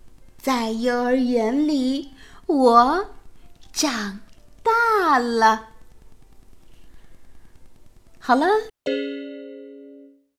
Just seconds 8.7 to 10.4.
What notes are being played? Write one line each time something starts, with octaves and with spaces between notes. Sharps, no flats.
C#4 G#4 C5 D5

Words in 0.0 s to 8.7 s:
在幼儿园里，我长大了。好了，